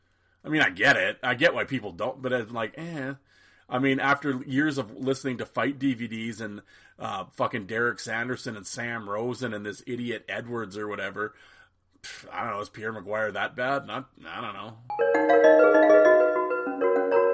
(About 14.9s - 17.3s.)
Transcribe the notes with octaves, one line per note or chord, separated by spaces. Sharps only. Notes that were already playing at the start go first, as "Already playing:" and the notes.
Already playing: G#5
A#4 C#5
D#4 F#5
A#4 C#5 F5
D#4 D#5
G#4 B4
D#4 D#5
F5
G#4 B4 D#5
F#4 D#5
B4
F#4
B4
C#4
F#4 A#4 C#5
C#4 F#5
F#4 A#4 C#5 A#5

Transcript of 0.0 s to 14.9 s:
I mean, I get it. I get why people don't, but it's like, eh. I mean, after years of listening to fight DVDs and uh, fucking Derek Sanderson and Sam Rosen and this idiot Edwards or whatever, I don't know. Is Pierre McGuire that bad? Not. I don't know.